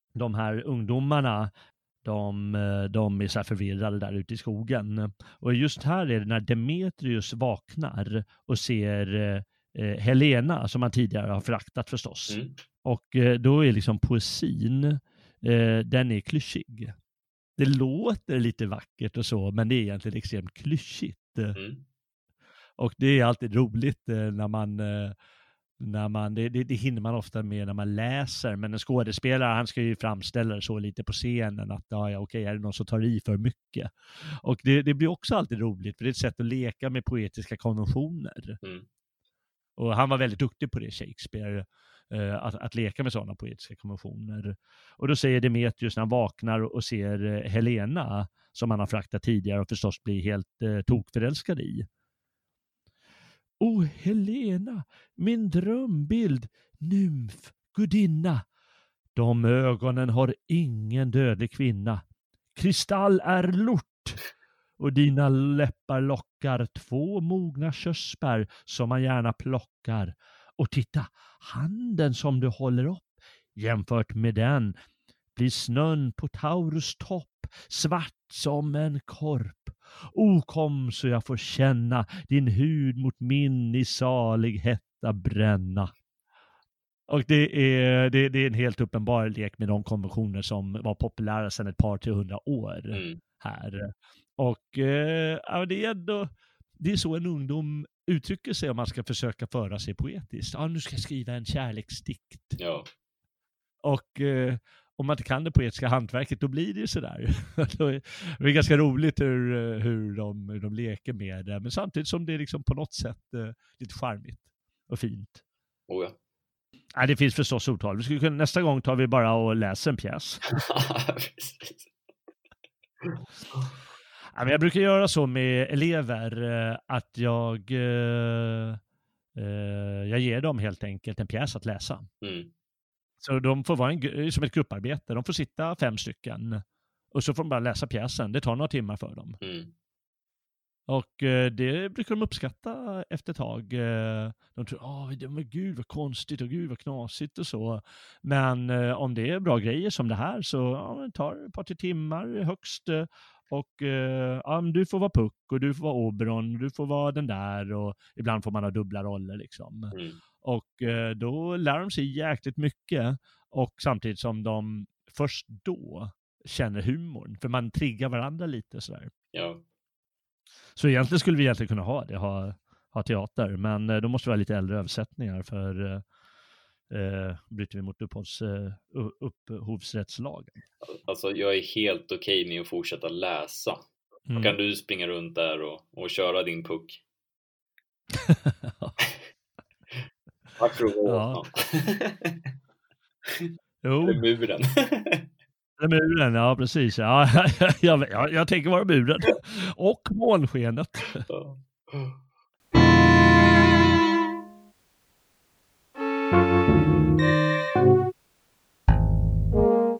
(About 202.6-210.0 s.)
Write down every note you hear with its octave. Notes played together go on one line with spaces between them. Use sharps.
F2 B2 D3 G#3 E4 F4
C#4 A4
F#2 F4 C#6
D2 D#3
C5 D5 A#6
G#2 C3 F#4
G#1 E2
G#3 A#3